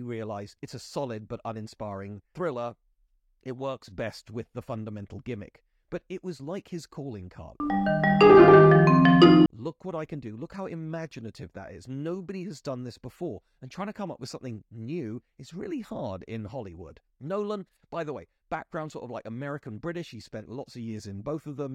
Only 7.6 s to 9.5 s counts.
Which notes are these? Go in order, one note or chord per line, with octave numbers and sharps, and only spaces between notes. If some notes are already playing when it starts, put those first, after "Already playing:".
Already playing: D4
G3
D#3
G3
D4 G#4
G4
D#3 F4
G4
D#3
F3
C4
F3
D#4 F4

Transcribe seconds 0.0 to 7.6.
realize it's a solid but uninspiring thriller. It works best with the fundamental gimmick. But it was like his calling card.